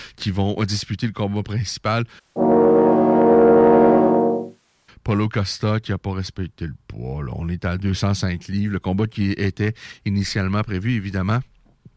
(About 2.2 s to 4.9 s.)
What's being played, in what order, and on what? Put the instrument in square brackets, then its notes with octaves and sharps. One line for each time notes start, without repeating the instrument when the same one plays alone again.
[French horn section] A2 D#3 F#3 A#3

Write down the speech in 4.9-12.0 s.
Paulo Costa qui a pas respecté le poids. On est à 205 livres. Le combat qui était initialement prévu, évidemment,